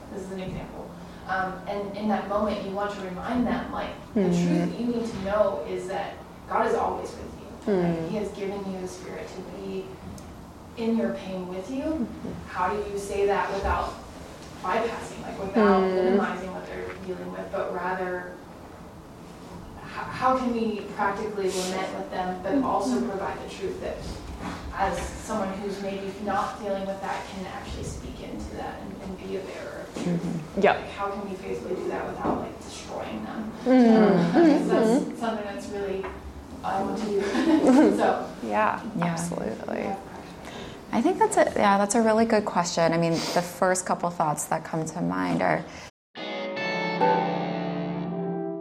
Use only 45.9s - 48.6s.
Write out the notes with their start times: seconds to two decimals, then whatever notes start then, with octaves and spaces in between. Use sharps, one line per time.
46.17 F#3 G#3 B3 D#4 G#4
46.57 D3 E3 F3 A4
47.00 D2 G4 B4 A5
48.10 E4 G4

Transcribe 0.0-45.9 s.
this is an example. Um, and in that moment, you want to remind them, like, the mm-hmm. truth that you need to know is that God is always with you. Mm-hmm. Like, he has given you the Spirit to be in your pain with you. Mm-hmm. How do you say that without bypassing, like without mm. minimizing what they're dealing with, but rather how, can we practically lament with them, but also provide the truth that as someone who's maybe not dealing with that can actually speak into that and, and be a bearer of truth. Mm-hmm. Yeah. Like how can we faithfully do that without like destroying them? Mm-hmm. Um, that's mm-hmm. something that's really I want to do. so yeah, yeah. absolutely. Yeah. I think that's a yeah, that's a really good question. I mean, the first couple thoughts that come to mind are,